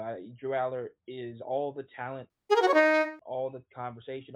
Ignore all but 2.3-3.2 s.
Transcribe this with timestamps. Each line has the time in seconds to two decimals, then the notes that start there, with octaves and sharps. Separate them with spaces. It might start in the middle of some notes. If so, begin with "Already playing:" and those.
2.50 G#4
2.56 A#4
2.62 F#4
2.68 C#5
2.74 D#4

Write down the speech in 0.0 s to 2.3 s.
I, Drew Allar is all the talent,